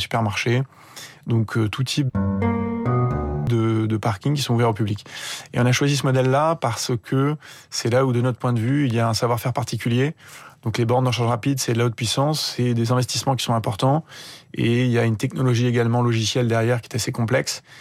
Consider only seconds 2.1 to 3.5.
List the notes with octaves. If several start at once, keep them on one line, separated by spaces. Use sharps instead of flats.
G2
A#3
B2
D2